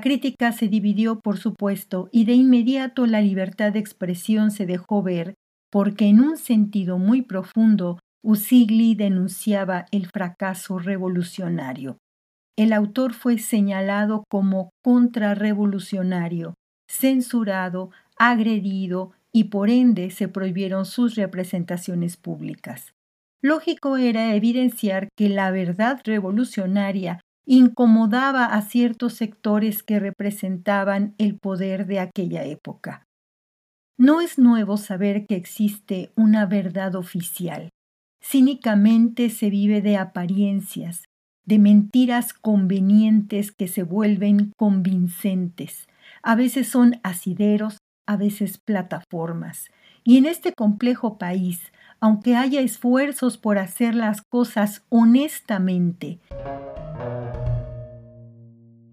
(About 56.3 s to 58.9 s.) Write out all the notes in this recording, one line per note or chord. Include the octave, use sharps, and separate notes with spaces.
C#3 C#5
C3
C#3
D#5
D#3 E5
D#5
A#2
B2 D5
A#2 D#5
B2
A#2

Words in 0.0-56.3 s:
crítica se dividió, por supuesto, y de inmediato la libertad de expresión se dejó ver, porque en un sentido muy profundo Usigli denunciaba el fracaso revolucionario. El autor fue señalado como contrarrevolucionario, censurado, agredido y por ende se prohibieron sus representaciones públicas. Lógico era evidenciar que la verdad revolucionaria incomodaba a ciertos sectores que representaban el poder de aquella época. No es nuevo saber que existe una verdad oficial. Cínicamente se vive de apariencias, de mentiras convenientes que se vuelven convincentes. A veces son asideros, a veces plataformas. Y en este complejo país, aunque haya esfuerzos por hacer las cosas honestamente,